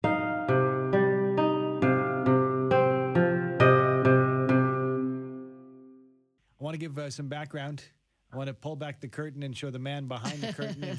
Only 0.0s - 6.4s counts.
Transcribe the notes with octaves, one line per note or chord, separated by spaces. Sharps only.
D#4 F5
C3
G3
D#4
C3 F5
C3
C4
F3
C3 D#5
C3
C3